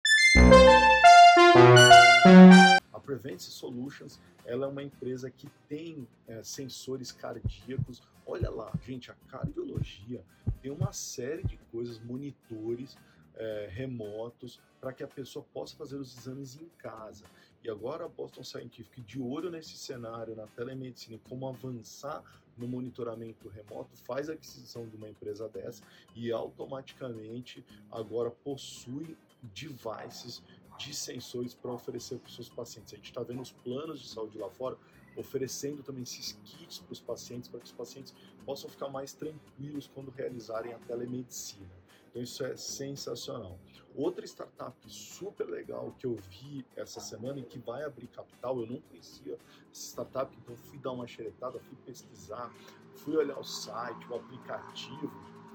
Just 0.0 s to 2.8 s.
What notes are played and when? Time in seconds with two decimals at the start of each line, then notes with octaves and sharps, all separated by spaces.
0.05 A6
0.18 C7
0.35 B1
0.51 C5
0.67 A5
1.04 F5
1.37 F4
1.55 B2
1.76 F#6
1.90 F5
2.25 F#3
2.50 G5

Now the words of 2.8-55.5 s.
A Prevent Solutions ela é uma empresa que tem é, sensores cardíacos. Olha lá, gente, a cardiologia tem uma série de coisas, monitores é, remotos para que a pessoa possa fazer os exames em casa. E agora a Boston Scientific, de olho nesse cenário, na telemedicina como avançar no monitoramento remoto, faz a aquisição de uma empresa dessa e automaticamente agora possui devices de sensores para oferecer para os seus pacientes. A gente está vendo os planos de saúde lá fora oferecendo também esses kits para os pacientes, para que os pacientes possam ficar mais tranquilos quando realizarem a telemedicina. Então isso é sensacional. Outra startup super legal que eu vi essa semana e que vai abrir capital, eu não conhecia essa startup, então fui dar uma xeretada, fui pesquisar, fui olhar o site, o aplicativo,